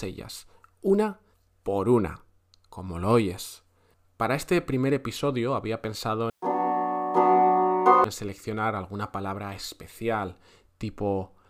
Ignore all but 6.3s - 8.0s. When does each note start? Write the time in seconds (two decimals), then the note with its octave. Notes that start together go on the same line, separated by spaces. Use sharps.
6.42 F#3 B3 D4 F#4
7.14 F#3 B3 D4 F#4
7.86 B3 F#4 C5